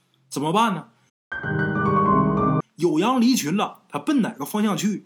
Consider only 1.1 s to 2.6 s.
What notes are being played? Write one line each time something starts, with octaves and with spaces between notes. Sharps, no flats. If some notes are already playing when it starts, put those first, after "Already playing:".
G6
G#2 D#3 G3 F#6
F#6
G#2 D#3 G3 D6
C#6
C#6
C2 C3 D#3 G#3 C6
C3 D#3 G#3 D6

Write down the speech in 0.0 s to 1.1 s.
怎么办呢？